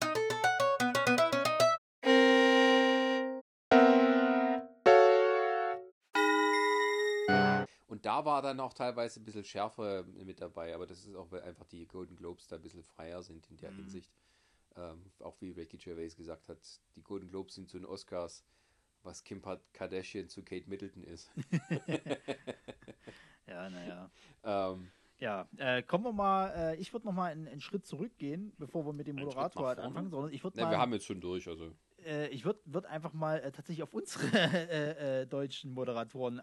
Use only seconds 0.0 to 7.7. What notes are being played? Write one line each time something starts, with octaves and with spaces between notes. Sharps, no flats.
D#4
A4
A4
F#5
C#5
B3
C#4
B3
E4
C#4
D#4
E5
C4 A#4
B3 C4 A#4 E5 F#5
F#4 A4 C#5 F5
D#4 G#4 B5 A#6
C7
G2 C3 F#5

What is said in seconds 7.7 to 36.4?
Und da war dann auch teilweise ein bisschen schärfer mit dabei, aber das ist auch, weil einfach die Golden Globes da ein bisschen freier sind in der Mhm. Hinsicht. Ähm, auch wie Ricky Gervais gesagt hat, die Golden Globes sind zu den Oscars, was Kim Kardashian zu Kate Middleton ist. Ja, naja. ähm, Ja, äh, kommen wir mal, äh, ich würde noch mal einen, einen Schritt zurückgehen, bevor wir mit dem Moderator halt anfangen, sondern ich würde mal, wir haben jetzt schon durch, also. Äh, ich würde würd einfach mal äh, tatsächlich auf unsere äh, äh, deutschen Moderatoren äh,